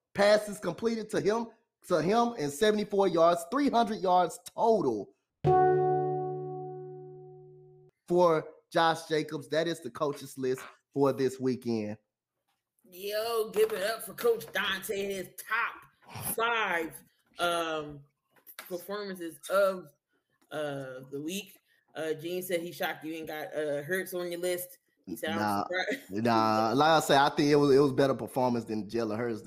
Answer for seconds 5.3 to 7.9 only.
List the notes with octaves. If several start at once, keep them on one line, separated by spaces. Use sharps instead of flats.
D3 F#4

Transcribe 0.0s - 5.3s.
passes completed to him to him and 74 yards, 300 yards total